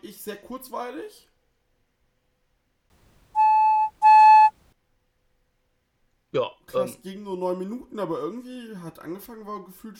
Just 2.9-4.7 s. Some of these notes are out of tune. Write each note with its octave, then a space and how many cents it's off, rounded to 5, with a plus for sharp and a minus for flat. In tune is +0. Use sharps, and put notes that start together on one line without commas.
A5 -30
A5 -35